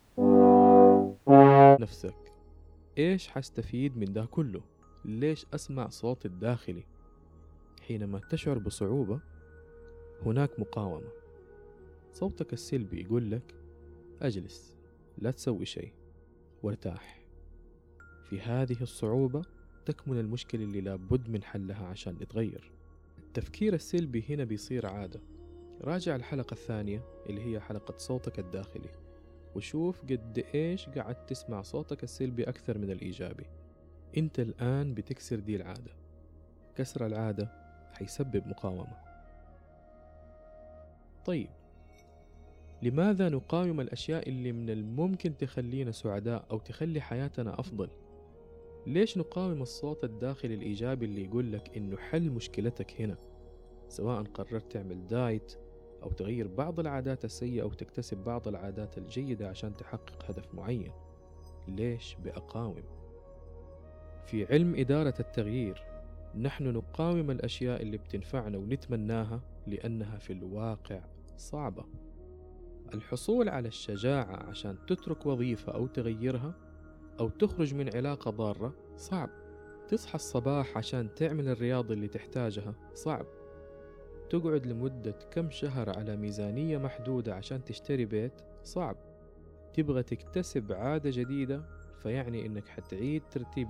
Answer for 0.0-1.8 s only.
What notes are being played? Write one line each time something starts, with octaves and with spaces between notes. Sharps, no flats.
G2 B3
C#3